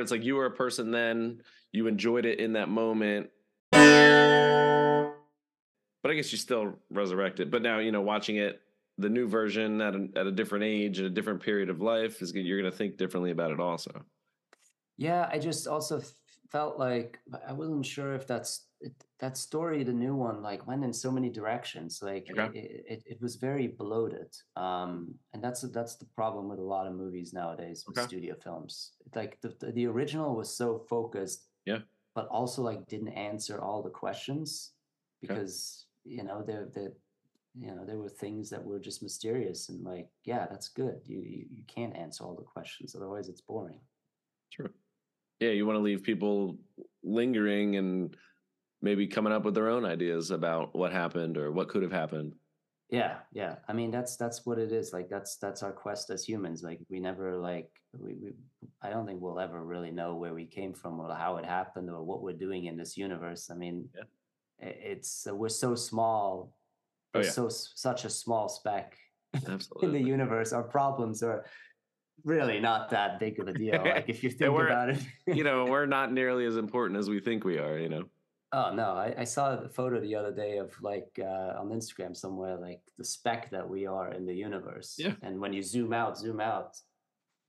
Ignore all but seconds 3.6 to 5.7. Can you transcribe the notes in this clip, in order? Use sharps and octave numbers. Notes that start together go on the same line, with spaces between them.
D3 B3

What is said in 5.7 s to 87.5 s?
but i guess you still resurrected. But now you know watching it the new version at a, at a different age at a different period of life is you're going to think differently about it also. Yeah i just also felt like i wasn't sure if that's that story, the new one, like went in so many directions. Like okay. it, it, it, was very bloated, um, and that's that's the problem with a lot of movies nowadays with okay. studio films. Like the, the, the original was so focused, yeah, but also like didn't answer all the questions because okay. you know there the you know there were things that were just mysterious and like yeah that's good you, you you can't answer all the questions otherwise it's boring. True. Yeah, you want to leave people lingering and maybe coming up with their own ideas about what happened or what could have happened yeah yeah i mean that's that's what it is like that's that's our quest as humans like we never like we, we i don't think we'll ever really know where we came from or how it happened or what we're doing in this universe i mean yeah. it's uh, we're so small oh, yeah. so such a small speck in the universe our problems are really not that big of a deal. Like if you think about it, you know, we're not nearly as important as we think we are. You know. Oh no, I, I saw the photo the other day of like uh, on Instagram somewhere, like the speck that we are in the universe. Yeah. And when you zoom out, zoom out.